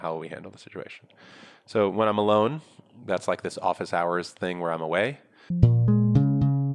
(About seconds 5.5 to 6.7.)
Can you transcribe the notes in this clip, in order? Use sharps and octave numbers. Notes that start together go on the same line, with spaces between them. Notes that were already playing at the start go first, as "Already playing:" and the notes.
Already playing: F3
A#2
G#3
C#3
C#3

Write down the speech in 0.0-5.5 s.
how will we handle the situation. So when I'm alone, that's like this office hours thing where I'm away.